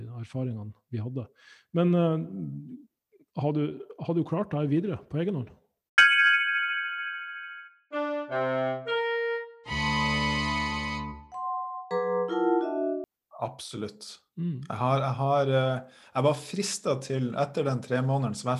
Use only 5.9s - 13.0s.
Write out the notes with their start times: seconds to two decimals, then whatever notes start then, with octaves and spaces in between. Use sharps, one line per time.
5.98 F6 G6 G#6 C#7 D#7 F#7
7.92 D4
8.30 C3
8.86 A#4
9.67 D2 A5 B5 C6 D#6 C#7
11.32 F#5 C6
11.91 F#3 G#4 B4 A#5 C6 D6
12.28 E4 F4 A#4 F#5 A5
12.59 D4 F#4 D#5 E5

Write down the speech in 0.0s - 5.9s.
erfaringene vi hadde. Men eh, har, du, har du klart det videre på egen hånd?